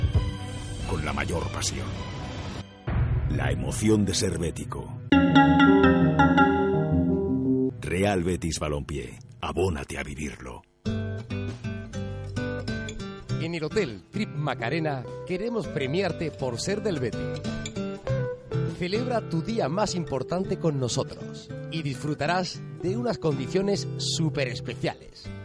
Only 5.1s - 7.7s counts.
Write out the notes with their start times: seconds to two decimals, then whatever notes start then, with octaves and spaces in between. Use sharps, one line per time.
5.12 F2 C#4
5.29 D#3
5.35 C#4
5.47 F2
5.60 C#4
5.66 G3
5.83 F2 C4
6.01 D#3
6.19 F2 C#4
6.38 G3 C#4
6.56 G3
6.73 D#3
6.91 F2
7.09 G3
7.28 C3
7.45 C3